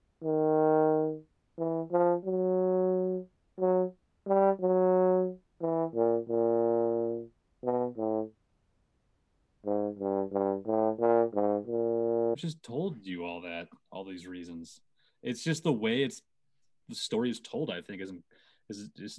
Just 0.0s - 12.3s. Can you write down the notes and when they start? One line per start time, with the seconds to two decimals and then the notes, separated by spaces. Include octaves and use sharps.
0.24 D#3
1.58 E3
1.91 F3
2.25 F#3
3.60 F#3
4.27 G3
4.61 F#3
5.61 E3
5.95 A#2
6.29 A#2
7.64 B2
7.97 A2
9.65 G#2
9.99 G2
10.32 G2
10.66 A2
10.99 A#2
11.34 G#2
11.67 A#2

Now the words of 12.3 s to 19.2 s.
just told you all that, all these reasons. It's just the way it's the story is told. I think is is just